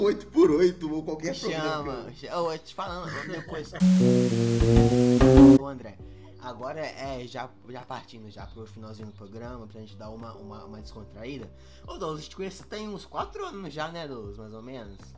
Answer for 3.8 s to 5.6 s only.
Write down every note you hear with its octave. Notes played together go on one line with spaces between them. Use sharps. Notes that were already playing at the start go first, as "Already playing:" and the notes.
Already playing: F#3
B2
A#2
A#2 A#3
B3
B2
C3 C4
C#4